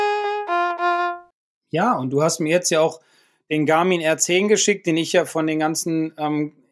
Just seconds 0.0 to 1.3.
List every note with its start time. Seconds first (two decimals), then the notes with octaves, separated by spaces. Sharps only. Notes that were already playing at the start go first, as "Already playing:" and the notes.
Already playing: G#4
0.48 F4
0.80 F4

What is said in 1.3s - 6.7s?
Ja, und du hast mir jetzt ja auch den Garmin R10 geschickt, den ich ja von den ganzen, ähm,